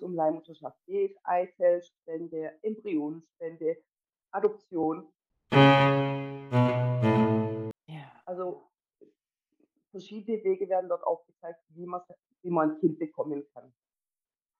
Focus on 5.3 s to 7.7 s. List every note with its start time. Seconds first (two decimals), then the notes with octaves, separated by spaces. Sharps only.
5.52 C#3
6.52 B2
7.02 A2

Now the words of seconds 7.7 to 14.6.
Ja. Also verschiedene Wege werden dort aufgezeigt, wie man, wie man ein Kind bekommen kann.